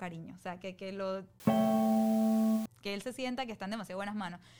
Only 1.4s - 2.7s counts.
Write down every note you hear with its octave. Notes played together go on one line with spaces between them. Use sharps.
A3 C#5 E5 G5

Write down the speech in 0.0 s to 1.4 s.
cariño. O sea, que, que lo